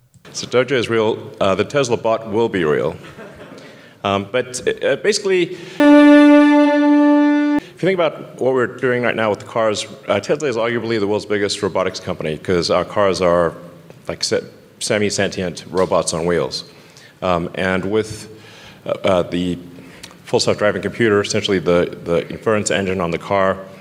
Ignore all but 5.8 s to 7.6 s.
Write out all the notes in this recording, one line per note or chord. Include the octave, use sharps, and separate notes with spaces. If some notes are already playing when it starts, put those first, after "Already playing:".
Already playing: D4
D4